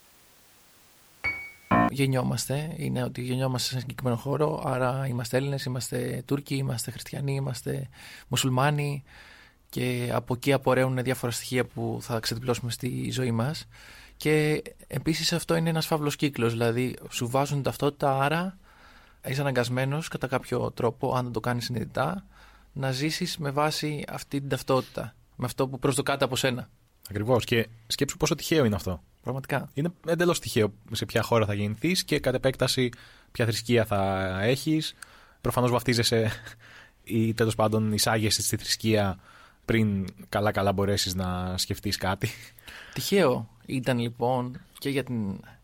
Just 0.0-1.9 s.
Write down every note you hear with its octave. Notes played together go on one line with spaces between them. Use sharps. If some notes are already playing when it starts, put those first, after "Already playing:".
C#7
A#1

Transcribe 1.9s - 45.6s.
γεννιόμαστε. Είναι ότι γεννιόμαστε σε ένα συγκεκριμένο χώρο. Άρα είμαστε Έλληνες, είμαστε Τούρκοι, είμαστε Χριστιανοί, είμαστε Μουσουλμάνοι. Και από εκεί απορρέουν διάφορα στοιχεία που θα ξεδιπλώσουμε στη ζωή μας. Και επίσης αυτό είναι ένας φαύλος κύκλος. Δηλαδή, σου βάζουν ταυτότητα, άρα είσαι αναγκασμένος κατά κάποιο τρόπο, αν δεν το κάνεις συνειδητά, να ζήσεις με βάση αυτή την ταυτότητα. Με αυτό που προσδοκάται από σένα. Ακριβώς. Και σκέψου πόσο τυχαίο είναι αυτό. Πραγματικά. Είναι εντελώς τυχαίο σε ποια χώρα θα γεννηθείς και κατ' επέκταση ποια θρησκεία θα έχεις. Προφανώς βαφτίζεσαι ή τέλος πάντων εισάγεσαι στη θρησκεία πριν καλά-καλά μπορέσεις να σκεφτείς κάτι. Τυχαίο ήταν λοιπόν και για την